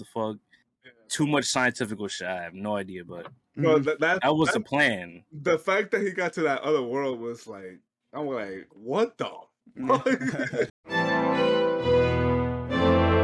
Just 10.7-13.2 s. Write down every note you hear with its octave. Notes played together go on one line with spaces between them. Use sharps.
A2 E3 G3 C4 A5
B4
E2 B2 B3 B4
F2 E3 A3 C4 D5